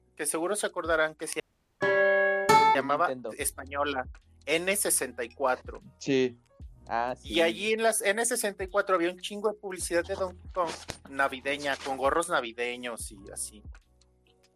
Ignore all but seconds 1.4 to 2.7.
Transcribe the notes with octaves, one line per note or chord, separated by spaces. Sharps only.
G3 C#5
A4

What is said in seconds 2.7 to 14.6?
llamaba Nintendo. Española, N64. Sí. Ah, sí. Y allí en las N64 había un chingo de publicidad de Donkey Kong navideña, con gorros navideños y así.